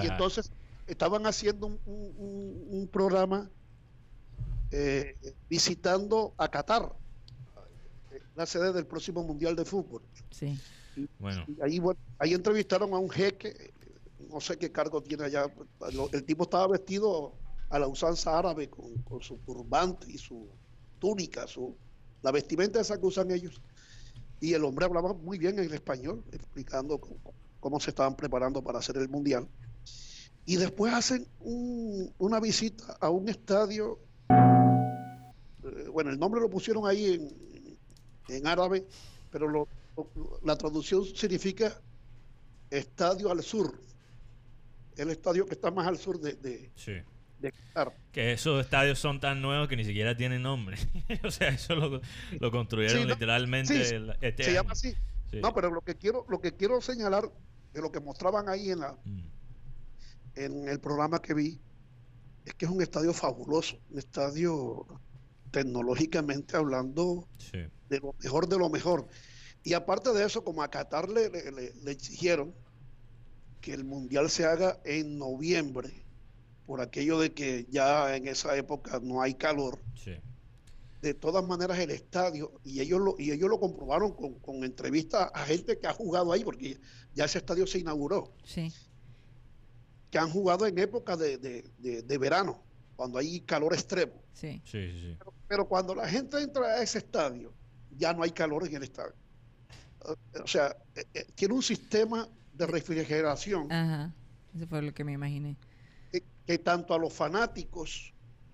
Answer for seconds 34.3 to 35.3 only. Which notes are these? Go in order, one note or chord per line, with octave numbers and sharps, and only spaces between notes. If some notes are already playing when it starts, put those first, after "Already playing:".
Already playing: B2 F#3 A3 C4 F#5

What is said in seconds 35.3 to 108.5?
eh, bueno, el nombre lo pusieron ahí en, en árabe, pero lo- lo- la traducción significa Estadio al Sur, el estadio que está más al sur de, de, sí. de Qatar. Que esos estadios son tan nuevos que ni siquiera tienen nombre. o sea, eso lo, lo construyeron Sí, no, literalmente sí, el- este se año. llama así. Sí. No, pero lo que quiero, lo que quiero señalar de lo que mostraban ahí en la, Mm, en el programa que vi, es que es un estadio fabuloso, un estadio tecnológicamente hablando sí. de lo mejor de lo mejor. Y aparte de eso, como a Qatar le, le- le- le exigieron que el mundial se haga en noviembre, por aquello de que ya en esa época no hay calor, Sí. de todas maneras el estadio, y ellos lo, y ellos lo comprobaron con, con entrevistas a gente que ha jugado ahí, porque ya ese estadio se inauguró, Sí. Que han jugado en época de, de- de- de verano, cuando hay calor extremo. Sí. Sí, sí, sí. Pero, pero cuando la gente entra a ese estadio, ya no hay calor en el estadio. O sea, eh, eh, tiene un sistema de refrigeración Ajá. Eso fue lo que me imaginé. que, que tanto a los fanáticos